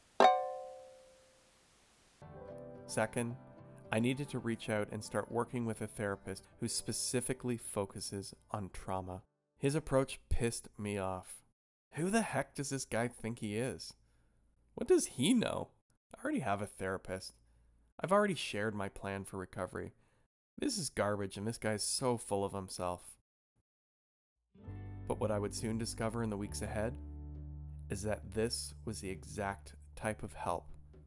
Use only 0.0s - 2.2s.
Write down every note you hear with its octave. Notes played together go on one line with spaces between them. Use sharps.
C5 D5 F#5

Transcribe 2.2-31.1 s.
Second, I needed to reach out and start working with a therapist who specifically focuses on trauma. His approach pissed me off. Who the heck does this guy think he is? What does he know? I already have a therapist. I've already shared my plan for recovery. This is garbage, and this guy's so full of himself. But what I would soon discover in the weeks ahead is that this was the exact type of help